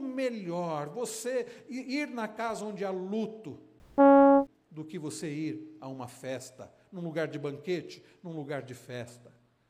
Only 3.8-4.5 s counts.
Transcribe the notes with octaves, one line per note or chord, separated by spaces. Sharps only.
C#4